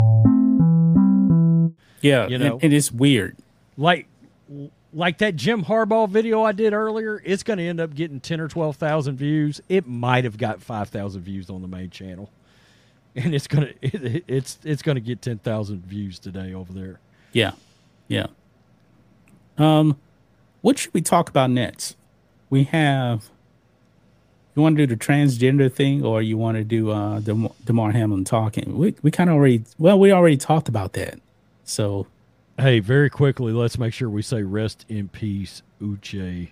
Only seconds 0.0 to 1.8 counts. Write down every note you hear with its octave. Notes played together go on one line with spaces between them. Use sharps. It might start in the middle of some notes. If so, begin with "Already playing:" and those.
Already playing: A2
A3 C4
E3
G3 C4
E3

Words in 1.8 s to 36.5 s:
Yeah, You and- know. and it's weird. Like like that Jim Harbaugh video I did earlier. It's going to end up getting ten or twelve thousand views. It might have got five thousand views on the main channel. and it's gonna it, it's it's gonna get ten thousand views today over there. Yeah, yeah. Um, what should we talk about next? We have. You want to do the transgender thing, or you want to do uh, the Damar Hamlin talking? We we kind of already well, we already talked about that. So, hey, very quickly, let's make sure we say rest in peace, Uche.